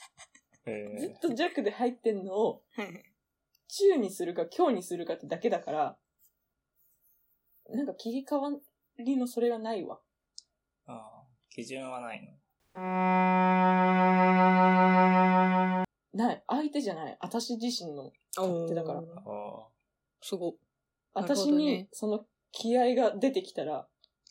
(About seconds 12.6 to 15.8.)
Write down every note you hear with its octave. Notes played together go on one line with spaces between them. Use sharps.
F#3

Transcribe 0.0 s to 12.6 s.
える。ずっと弱で入ってんのを、はい中にするか強にするかってだけだから、なんか切り替わりのそれがないわ。ああ基準はないの？